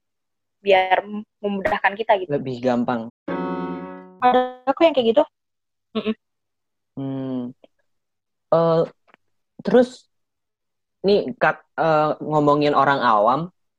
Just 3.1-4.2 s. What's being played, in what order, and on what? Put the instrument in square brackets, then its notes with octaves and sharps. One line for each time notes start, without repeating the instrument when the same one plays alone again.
[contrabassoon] F2 [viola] F#3 [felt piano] C#4 B4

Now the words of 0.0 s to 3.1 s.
biar memudahkan kita gitu. Lebih gampang.